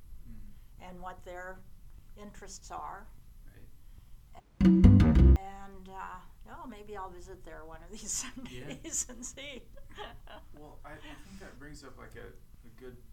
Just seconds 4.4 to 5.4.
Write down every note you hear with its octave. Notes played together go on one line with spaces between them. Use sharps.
F#3 E4
G2 B3
D#2
C2 F2